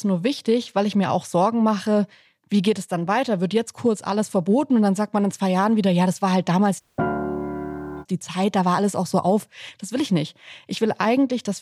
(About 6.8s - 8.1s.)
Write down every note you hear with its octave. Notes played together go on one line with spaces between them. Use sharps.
D2 D3 F#3 F5 B5 F6